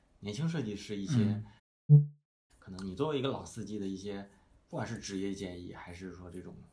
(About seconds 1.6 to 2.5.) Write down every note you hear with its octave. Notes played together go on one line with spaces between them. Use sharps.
D3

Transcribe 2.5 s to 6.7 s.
可能你作为一个老司机的一些，不管是职业建议还是说这种